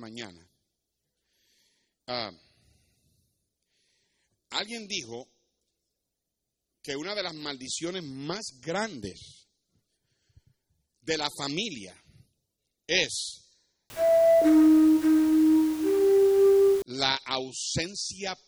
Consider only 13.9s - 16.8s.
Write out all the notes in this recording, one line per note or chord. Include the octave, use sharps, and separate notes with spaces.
E5
D#4
D#4
G4